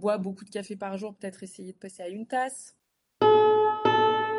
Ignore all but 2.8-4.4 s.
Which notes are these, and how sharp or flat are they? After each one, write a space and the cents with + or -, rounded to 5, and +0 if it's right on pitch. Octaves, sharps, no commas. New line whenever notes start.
A4 -45
A4 -15